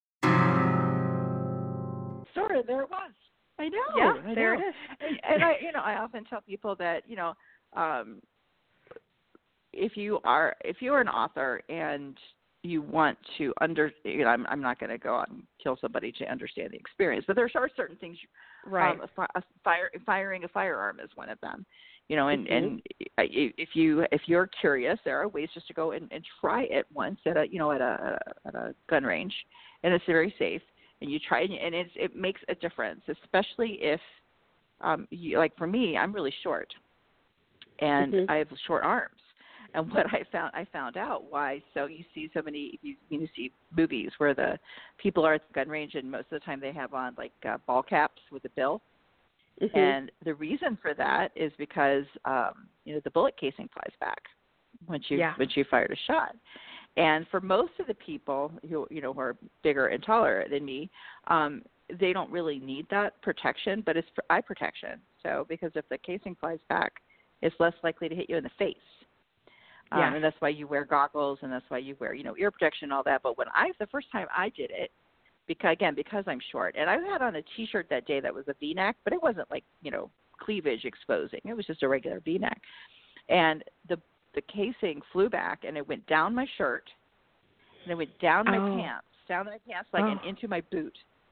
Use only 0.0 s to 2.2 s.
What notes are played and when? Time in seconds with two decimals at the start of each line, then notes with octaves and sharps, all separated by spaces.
0.23 G#2 C3 F3 F#3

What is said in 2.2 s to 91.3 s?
store and there it was. I know yeah I there know. it is. And, and i you know i often tell people that you know um if you are if you're an author and you want to under you know i'm i'm not going to go out and kill somebody to understand the experience but there are certain things right um, a, a fire firing a firearm is one of them you know and mm-hmm. and if you if you're curious there are ways just to go and, and try it once at a you know at a at a gun range and it's very safe and you try it and it's it makes a difference especially if um you like for me i'm really short and mm-hmm. i have short arms and what I found I found out why so you see so many you, you see movies where the people are at the gun range and most of the time they have on like uh, ball caps with a bill. Mm-hmm. And the reason for that is because um, you know the bullet casing flies back once you yeah. once you fired a shot. And for most of the people who you know who are bigger and taller than me, um, they don't really need that protection, but it's for eye protection. So because if the casing flies back, it's less likely to hit you in the face. Um, yeah. and that's why you wear goggles and that's why you wear, you know, ear protection and all that. But when I the first time I did it, because again, because I'm short, and I had on a t shirt that day that was a V neck, but it wasn't like, you know, cleavage exposing. It was just a regular V neck. And the the casing flew back and it went down my shirt and it went down my oh. pants, down my pants like oh. and into my boot,